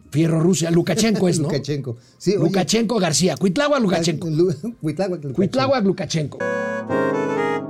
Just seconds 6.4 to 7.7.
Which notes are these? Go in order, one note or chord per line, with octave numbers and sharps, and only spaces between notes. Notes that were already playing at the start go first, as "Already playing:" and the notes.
Already playing: A2 F#3 B3 B4 C#5
C3 D#3 G#3 C#4 A#4 C5
A4 B4
A4
G#4 A#4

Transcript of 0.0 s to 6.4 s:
Fierro Rusia, Lukashenko es, ¿no? Lukashenko. Sí, Lukashenko García, Cuitláhuac Lukashenko. Lu- Cuitláhuac, Lukashenko. Cuitláhuac Lukashenko.